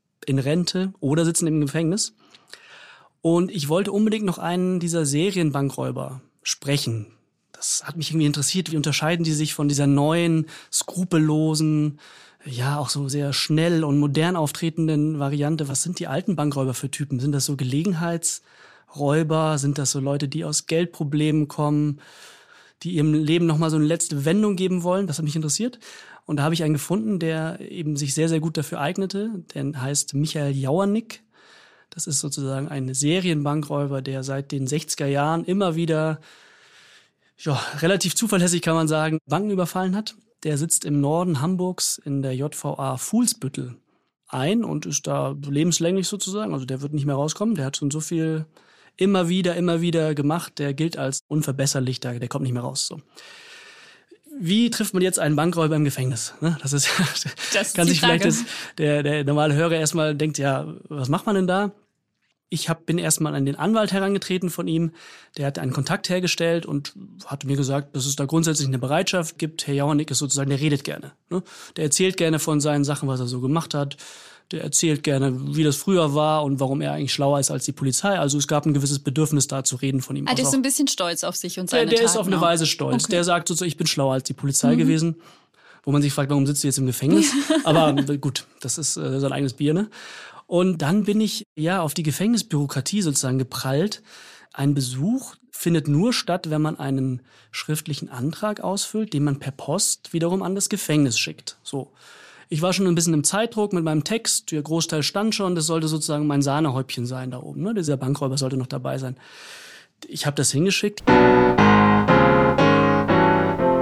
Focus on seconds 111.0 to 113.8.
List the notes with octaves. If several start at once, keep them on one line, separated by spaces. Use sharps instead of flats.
C2 B2 F#3 B3 D4
G#1 G#2 D#3 G#3
D#2 C#3 F3 G#3 C4
G#2 D#3 G#3 C#4
G2 E3 A3 C#4 F#4
C3 F3 A3 C4